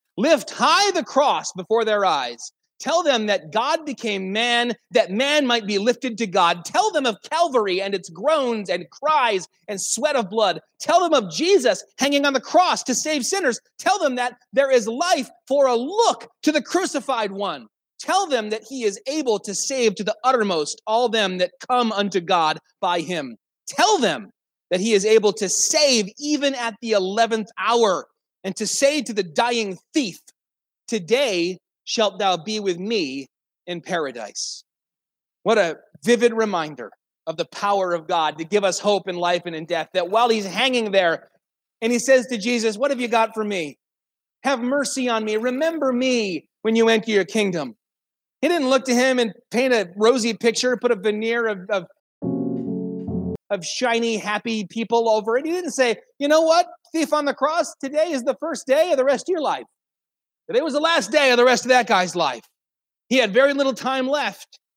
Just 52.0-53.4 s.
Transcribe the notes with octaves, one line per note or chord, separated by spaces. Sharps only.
C3 F3 A#3 C#4 F#4
C#3 F#3 A3
F2 C3 F#3 A3